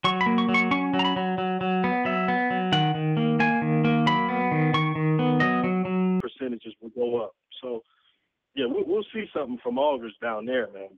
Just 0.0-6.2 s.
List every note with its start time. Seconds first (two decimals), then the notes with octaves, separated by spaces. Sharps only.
0.04 F#3 C#6
0.21 B5
0.26 A#3
0.38 C#6
0.49 F#3
0.54 C#6
0.71 C#4 C#6
0.94 F#3
0.99 A#5
1.05 B5
1.16 F#3
1.38 F#3
1.61 F#3
1.84 B3
2.05 F#3 E5
2.28 B3
2.50 F#3
2.72 D#3 F#5
2.95 D#3
3.17 A#3
3.40 A#3 G#5
3.62 D#3
3.85 A#3
4.06 F#3 B5
4.29 B3
4.51 D#3
4.74 D#3 C#6
4.95 D#3
5.19 B3
5.40 F#3 D#5
5.64 F#3
5.85 F#3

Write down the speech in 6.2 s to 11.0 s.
percentages will go up. So yeah, we'll, we'll see something from Aldridge down there, man.